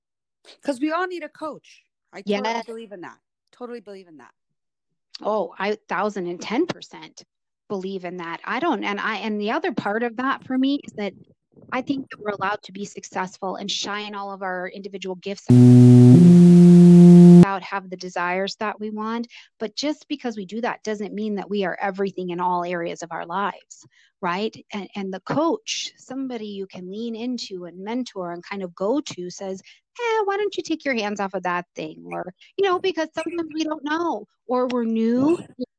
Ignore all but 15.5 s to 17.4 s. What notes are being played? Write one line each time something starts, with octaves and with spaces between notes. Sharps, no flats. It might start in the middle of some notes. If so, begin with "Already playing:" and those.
Already playing: B2
F3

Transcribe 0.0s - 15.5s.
Because we all need a coach. I totally yeah. believe in that. Totally believe in that oh i thousand and ten percent believe in that i don't and i and the other part of that for me is that i think that we're allowed to be successful and shine all of our individual gifts